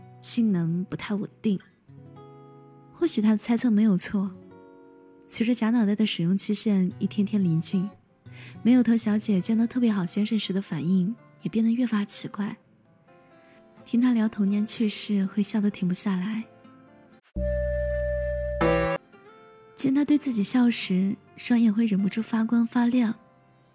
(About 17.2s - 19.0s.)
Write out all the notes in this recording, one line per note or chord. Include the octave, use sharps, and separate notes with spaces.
B1 D5
E3 G4 C#5